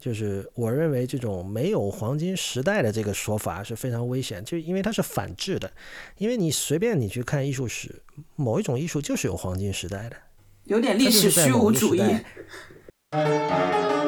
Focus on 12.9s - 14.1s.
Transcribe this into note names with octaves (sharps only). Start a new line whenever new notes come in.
D3
A4
F2
G#4
D4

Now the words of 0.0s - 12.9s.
就是我认为这种没有黄金时代的这个说法是非常危险，就因为它是反制的。因为你随便你去看艺术史，某一种艺术就是有黄金时代的，有点历史虚无主义。